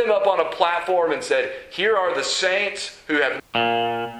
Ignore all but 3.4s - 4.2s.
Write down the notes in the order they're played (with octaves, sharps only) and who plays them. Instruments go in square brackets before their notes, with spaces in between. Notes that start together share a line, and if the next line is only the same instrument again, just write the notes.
[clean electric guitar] A#2